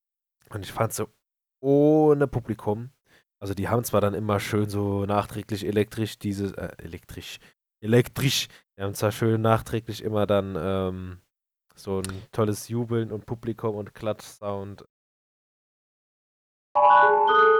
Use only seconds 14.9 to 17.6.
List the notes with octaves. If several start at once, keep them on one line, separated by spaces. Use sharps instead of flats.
D5 G#5 A5 B5 C#6
F#6
G#4 A5
A4 D#6 F#6 G7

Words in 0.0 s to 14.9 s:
und ich fand so ohne Publikum. Also die haben zwar dann immer schön so nachträglich elektrisch diese, äh, elektrisch, elektrisch. Die haben zwar schön nachträglich immer dann ähm, so ein tolles Jubeln und Publikum und Klatschsound.